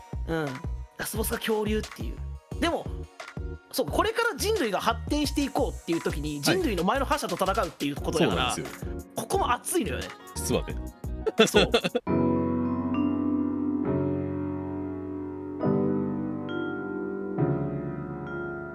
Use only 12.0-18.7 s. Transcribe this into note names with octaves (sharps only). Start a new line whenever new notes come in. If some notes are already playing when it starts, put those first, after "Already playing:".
F#2 C#3 E3 B3
C#4
C4
D4
F#2 C#3 F#3
G2 D3 G3 B3 D#4
F4
D2 C#3 F3
F4